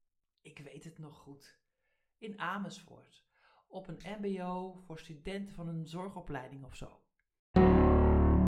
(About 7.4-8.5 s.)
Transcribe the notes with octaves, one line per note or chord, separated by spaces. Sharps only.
D1 F#3